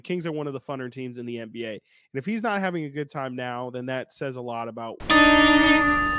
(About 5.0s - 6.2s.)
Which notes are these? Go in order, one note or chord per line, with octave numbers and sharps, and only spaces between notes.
D4 D#4 D#6 A6